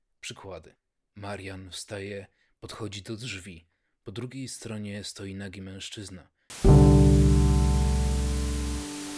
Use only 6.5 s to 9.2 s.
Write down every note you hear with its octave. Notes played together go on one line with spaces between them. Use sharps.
C2 A2 D3 G3